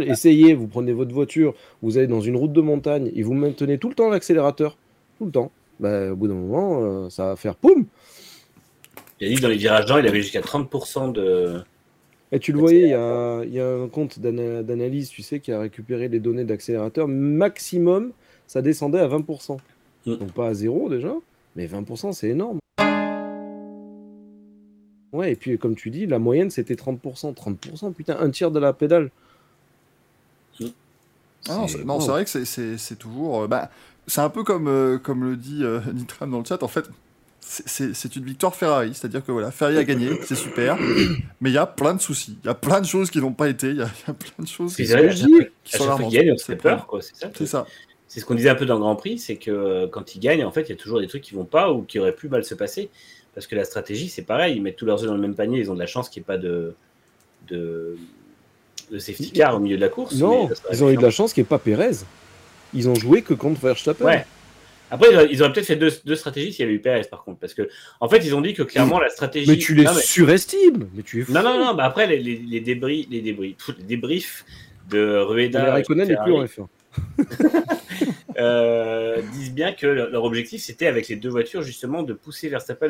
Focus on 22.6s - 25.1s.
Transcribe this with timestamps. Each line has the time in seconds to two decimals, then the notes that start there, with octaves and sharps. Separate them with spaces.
22.78 G#3 D4 G#4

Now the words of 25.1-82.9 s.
Ouais. Et puis, comme tu dis, la moyenne, c'était 30%. 30%, putain, un tiers de la pédale. Ah non, C'est- vrai que c'est- c'est c'est toujours. euh, bah, c'est un peu comme, euh, comme le dit euh, Nitram dans le chat. En fait, c'est- une victoire Ferrari. C'est-à-dire que voilà, Ferrari a gagné, c'est super. Mais il y a plein de soucis. Il y a plein de choses qui n'ont pas été. Il y, a il y a plein de choses qui, sont- fois- qui sont là. C'est peur, quoi. C'est ça. C'est truc. ça. C'est ce qu'on disait un peu dans le Grand Prix, c'est que euh, quand ils gagnent, en fait, il y a toujours des trucs qui vont pas ou qui auraient pu mal se passer. Parce que la stratégie, c'est pareil, ils mettent tous leurs œufs dans le même panier, ils ont de la chance qu'il n'y ait pas de, de, de safety car au milieu de la course. Non, mais ils ont eu de la chance qu'il n'y ait pas Pérez. Ils ont joué que contre Verstappen. Ouais. Après, ils auraient, peut-être fait deux, deux stratégies s'il y avait eu Perez, par contre. Parce que, en fait, ils ont dit que clairement, la stratégie. Mais tu les Non, mais- surestimes. Mais tu es fou. Non, non, non, bah après, les, les, les débris, les débris, les débriefs de Rueda. N'est plus en Ferrari, F1. euh, disent bien que leur objectif, c'était avec les deux voitures, justement, de pousser Verstappen